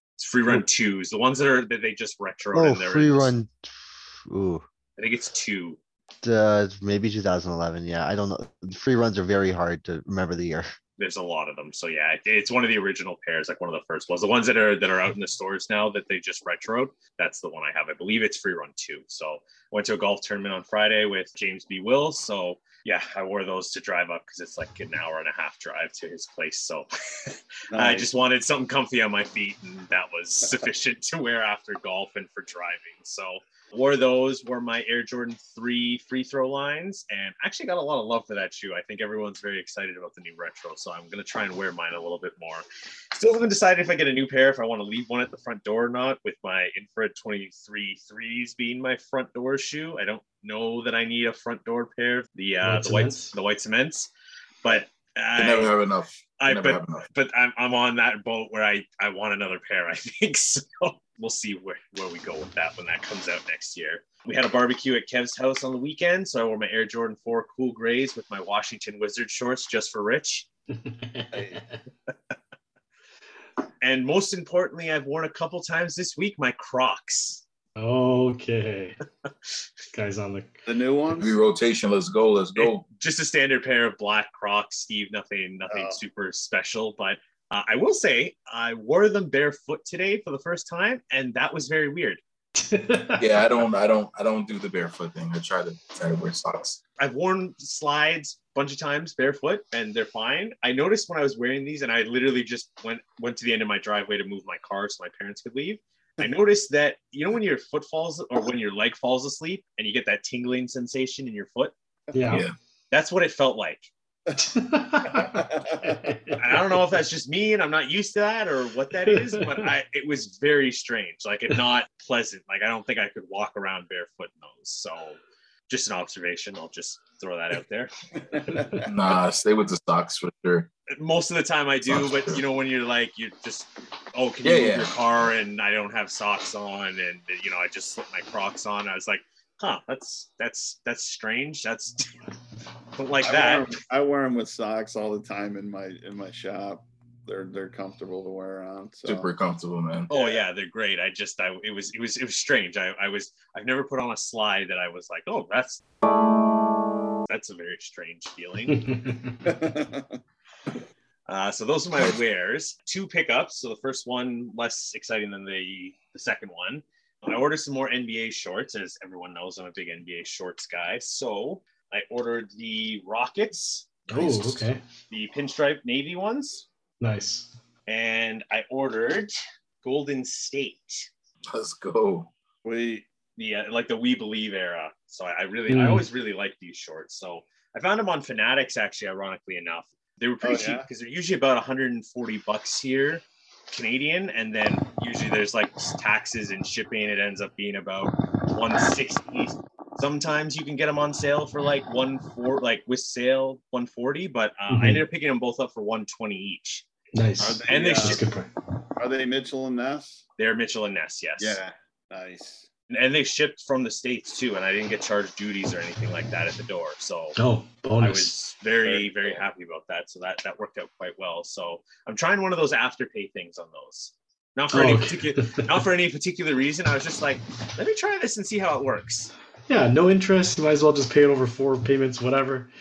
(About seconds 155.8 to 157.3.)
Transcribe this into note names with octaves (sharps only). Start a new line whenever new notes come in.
G#3 A3 E4 D5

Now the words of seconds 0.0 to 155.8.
It's free run twos, the ones that are that they just retro. Oh, free run. Ooh, I think it's two. uh, maybe 2011. Yeah, I don't know. Free runs are very hard to remember the year. There's a lot of them, so yeah, it- it's one of the original pairs, like one of the first ones. The ones that are that are out in the stores now that they just retroed. That's the one I have. I believe it's free run two. So I went to a golf tournament on Friday with James B. Wills. So yeah, I wore those to drive up because it's like an hour and a half drive to his place. So I just wanted something comfy on my feet, and that was sufficient to wear after golf and for driving. So wore those, were my Air Jordan 3 free throw lines, and actually got a lot of love for that shoe. I think everyone's very excited about the new retro, so I'm going to try and wear mine a little bit more. Still haven't decided if I get a new pair, if I want to leave one at the front door or not, with my infrared 23 threes being my front door shoe. I don't know that I need a front door pair, the uh, White the white cements? the white cements, but You I, never have enough. You I never but have enough. but I'm, I'm on that boat where I, I want another pair, I think. So we'll see where, where we go with that when that comes out next year. We had a barbecue at Kev's house on the weekend, so I wore my Air Jordan 4 cool grays with my Washington Wizard shorts just for Rich. And most importantly, I've worn a couple times this week my Crocs. okay. Guys on the the new one. Every rotation. Let's go. Let's go. Just a standard pair of black Crocs, Steve. Nothing, nothing Oh. super special. But uh, I will say, I wore them barefoot today for the first time, and that was very weird. Yeah, I don't. I don't. I don't do the barefoot thing. I try to try to wear socks. I've worn slides a bunch of times barefoot, and they're fine. I noticed when I was wearing these, and I literally just went went to the end of my driveway to move my car so my parents could leave. I noticed that you know when your foot falls or when your leg falls asleep and you get that tingling sensation in your foot. yeah. Yeah. That's what it felt like. I don't know if that's just me and I'm not used to that or what that is, but I, it was very strange. Like it not pleasant. Like I don't think I could walk around barefoot in those. So just an observation. I'll just throw that out there. Nah, stay with the socks for sure. Most of the time I do, but you know when you're like you're just oh can you Yeah, move yeah. your car and I don't have socks on and you know I just slip my Crocs on. I was like, huh, that's that's that's strange. That's don't like I that. wear, 'em- I wear them with socks all the time in my in my shop. They're they're comfortable to wear around. So. Super comfortable, man. Oh yeah, they're great. I just I it was it was it was strange. I, I was I've never put on a slide that I was like, oh, that's